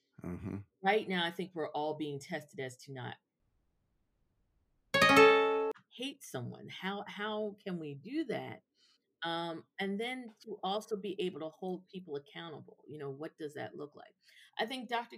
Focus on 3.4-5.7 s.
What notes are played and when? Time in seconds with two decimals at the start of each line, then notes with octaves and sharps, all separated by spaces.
4.94 C#5
5.02 D#5
5.09 C#4
5.16 A4